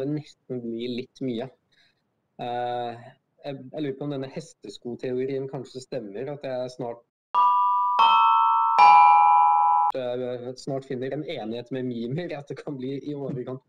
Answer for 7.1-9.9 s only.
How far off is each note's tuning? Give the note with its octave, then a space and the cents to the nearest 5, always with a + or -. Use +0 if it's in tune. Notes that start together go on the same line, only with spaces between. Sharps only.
B5 -5 D6 +15
A#5 -35 C#6 +0 E6 +0
G#5 +0 B5 +0